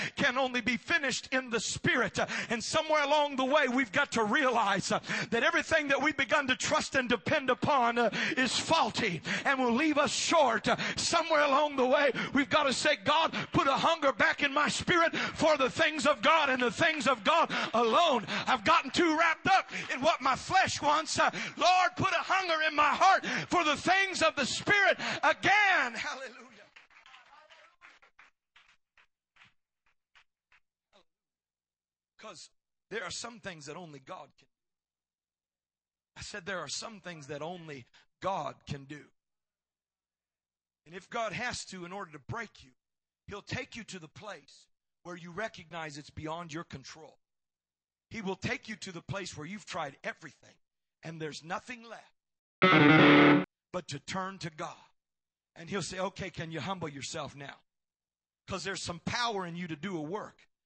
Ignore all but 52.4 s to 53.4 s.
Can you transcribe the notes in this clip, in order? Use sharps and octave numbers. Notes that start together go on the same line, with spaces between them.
F#3
D#3
D3
D#3
D3 F#3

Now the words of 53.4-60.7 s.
but to turn to God. And He'll say, okay, can you humble yourself now? Because there's some power in you to do a work.